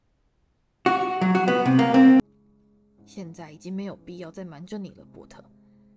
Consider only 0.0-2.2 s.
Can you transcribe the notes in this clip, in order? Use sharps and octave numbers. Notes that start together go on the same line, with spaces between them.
F#4
F#3
F#4
B3
C3
A#3
C4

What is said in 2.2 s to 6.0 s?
现在已经没有必要再瞒着你了，波特。